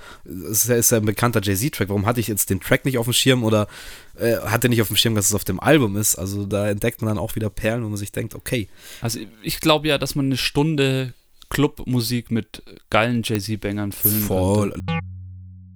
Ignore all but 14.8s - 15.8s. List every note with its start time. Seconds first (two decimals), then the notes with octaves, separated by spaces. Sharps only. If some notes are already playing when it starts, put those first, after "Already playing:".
Already playing: F#2
14.88 E3